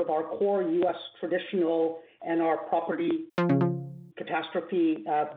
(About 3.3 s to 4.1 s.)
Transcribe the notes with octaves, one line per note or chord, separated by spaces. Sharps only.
F3
C#3
F3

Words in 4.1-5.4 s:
catastrophe uh,